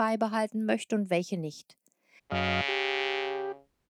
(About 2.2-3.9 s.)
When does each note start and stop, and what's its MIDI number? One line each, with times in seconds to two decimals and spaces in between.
2.32 2.61 42
2.32 3.59 49
2.32 2.61 75
2.32 2.61 77
2.68 3.52 67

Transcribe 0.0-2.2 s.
beibehalten möchte und welche nicht.